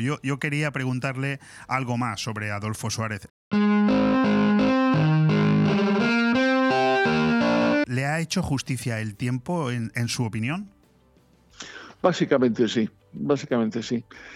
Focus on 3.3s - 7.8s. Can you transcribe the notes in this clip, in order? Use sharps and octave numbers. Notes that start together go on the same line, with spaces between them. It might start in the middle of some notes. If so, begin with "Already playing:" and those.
G#3
C4
G#3
C4
D#3
G#3
G3
A#3
C4
G4
A#3
D4